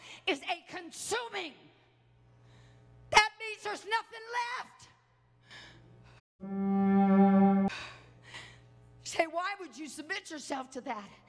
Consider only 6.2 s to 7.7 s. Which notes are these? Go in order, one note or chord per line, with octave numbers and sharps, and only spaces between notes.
G3